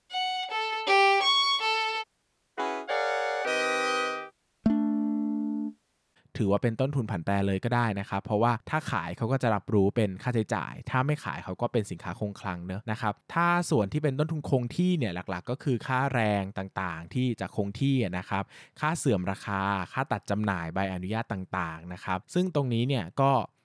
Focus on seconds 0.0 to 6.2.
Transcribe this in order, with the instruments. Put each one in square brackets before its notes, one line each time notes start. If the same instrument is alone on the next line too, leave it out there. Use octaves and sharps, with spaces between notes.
[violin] F#5
A4
G4
C#6
A4
[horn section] C#4 E4 F#4 G#4 B4
G#4 A#4 C#5 D5 F5 F#5
D#3 C4 G4 B4 D#5
[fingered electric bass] A3 D4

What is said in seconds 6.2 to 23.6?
ถือว่าเป็นต้นทุนผันแปรเลยก็ได้นะครับ เพราะว่าถ้าขายเขาก็จะรับรู้เป็นค่าใช้จ่าย ถ้าไม่ขายเขาก็เป็นสินค้าคงคลังเนอะนะครับถ้าส่วนที่เป็นต้นทุนคงที่เนี่ยหลักๆ ก็คือค่าแรงต่างๆ ที่จะคงที่นะครับค่าเสื่อมราคาค่าตัดจำหน่ายใบอนุญาตต่างๆนะครับซึ่งตรงนี้เนี่ยก็